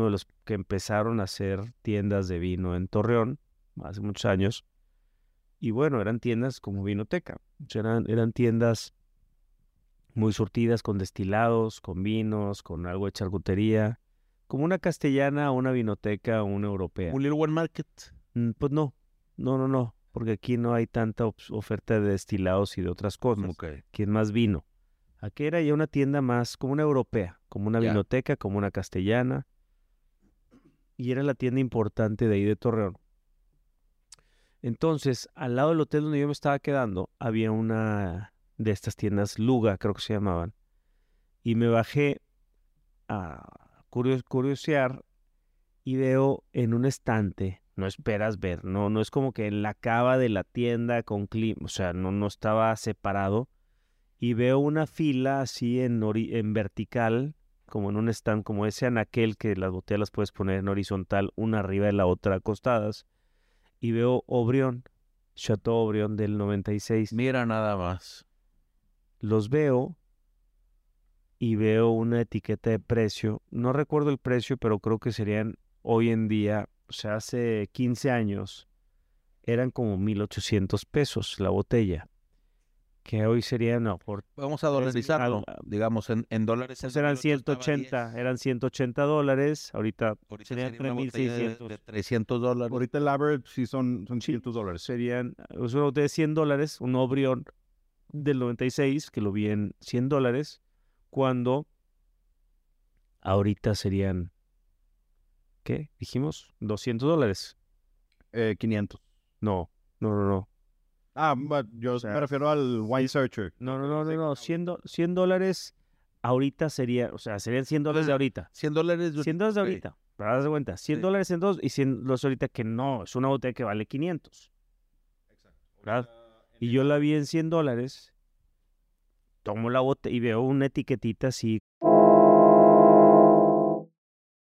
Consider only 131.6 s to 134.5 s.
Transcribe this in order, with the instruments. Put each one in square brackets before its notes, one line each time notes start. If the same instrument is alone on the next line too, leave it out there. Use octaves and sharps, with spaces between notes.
[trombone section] D#3 E3 G#3 C4 E4 F4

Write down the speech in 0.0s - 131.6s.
de los que empezaron a hacer tiendas de vino en Torreón hace muchos años. Y bueno, eran tiendas como vinoteca. Eran, eran tiendas muy surtidas con destilados, con vinos, con algo de charcutería, como una castellana, una vinoteca, una europea. Un Little One Market. Mm, Pues no, no, no, no, porque aquí no hay tanta oferta de destilados y de otras cosas. Ok. Aquí es más vino. Aquí era ya una tienda más como una europea, como una Ya. vinoteca, como una castellana. Y era la tienda importante de ahí de Torreón. Entonces, al lado del hotel donde yo me estaba quedando, había una de estas tiendas Luga, creo que se llamaban. Y me bajé a curios- curiosear y veo en un estante, no esperas ver, no, no es como que en la cava de la tienda con clima, o sea, no, no estaba separado. Y veo una fila así en, en vertical, como en un stand, como ese anaquel que las botellas las puedes poner en horizontal, una arriba de la otra acostadas. Y veo Obrión, Chateau Obrión del 96 Mira nada más. los veo y veo una etiqueta de precio. No recuerdo el precio, pero creo que serían hoy en día, o sea, hace 15 años, eran como 1800 pesos la botella. Que hoy serían, no, por, Vamos a dolarizarlo. al- Digamos, en, en dólares. pues en eran 2008 estaba 180, 10. eran 180 dólares. Ahorita Ahorita serían sería una botella de, 3,600. de 300 dólares. Ahorita el average sí son, son 500 dólares. serían, es una botella de 100 dólares, un Obrión del 96, que lo vi en 100 dólares, cuando ahorita serían, ¿qué? Dijimos, 200 dólares. Eh, 500. No, no, no, no. Ah, but yo sea, me refiero al Wine Searcher. No, no, no, no, no. 100, do- 100 dólares ahorita sería, o sea, serían 100 dólares de ahorita. 100 dólares. 100 dólares de ahorita. Para darse cuenta, 100 Sí. dólares en dos y 100 dólares ahorita que no, es una botella que vale 500. ¿verdad? Y yo la vi en 100 dólares. Tomo la botella y veo una etiquetita así